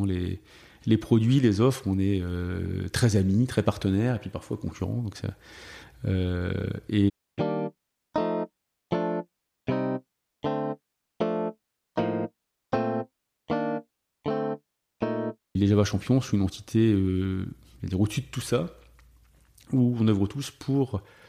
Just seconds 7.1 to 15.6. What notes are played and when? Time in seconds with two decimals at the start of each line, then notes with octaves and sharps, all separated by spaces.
7.39 D#3 G3 A#3 D4
8.16 F3 A3 D#4
8.92 F3 A3 D4
9.68 C3 G3 C4 D#4
10.44 D3 A3 C4
11.21 F3 A3 D4
11.97 A2 F3 A#3 D#4
12.73 A#2 A3 C4
13.50 D#3 A#3 D4
14.26 D3 A3 C4
15.02 A#2 A3 D#4